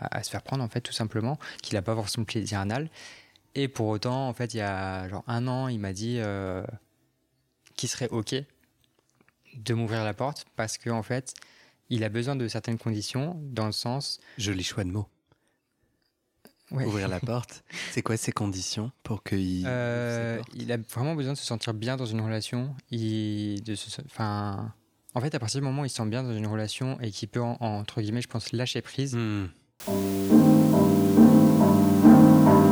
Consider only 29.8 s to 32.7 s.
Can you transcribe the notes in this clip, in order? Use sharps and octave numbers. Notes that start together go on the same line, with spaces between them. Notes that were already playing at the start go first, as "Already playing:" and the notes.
G2
D#3 A3 C4
G2
D#3 A3 C4
G2
D#3 A3 C4
G2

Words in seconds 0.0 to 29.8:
à, à, se faire prendre en fait tout simplement, qu'il a pas forcément de plaisir anal. Et pour autant, en fait, il y a genre un an, il m'a dit euh, qui serait OK de m'ouvrir la porte parce qu'en en fait, il a besoin de certaines conditions dans le sens. Joli choix de mots. Ouais. Ouvrir la porte. C'est quoi ces conditions pour qu'il. Euh, il a vraiment besoin de se sentir bien dans une relation. Il, de se, enfin, en fait, à partir du moment où il se sent bien dans une relation et qu'il peut, en, entre guillemets, je pense, lâcher prise mmh.